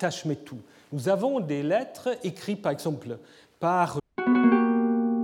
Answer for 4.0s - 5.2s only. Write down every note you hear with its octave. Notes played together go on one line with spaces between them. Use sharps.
F#4
B3
F#4
A#3
G4